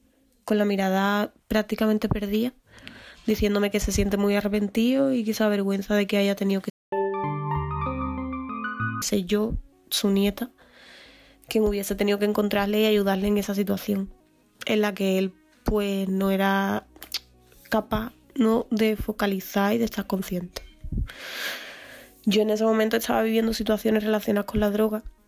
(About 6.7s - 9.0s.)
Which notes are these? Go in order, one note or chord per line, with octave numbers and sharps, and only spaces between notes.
G3 A5
D6
D3 C6
A#5
D#2 C6
D#6
D6
C4 D#6
D6
C4 C6
D6
A3 D#6
F#6
A2 D#6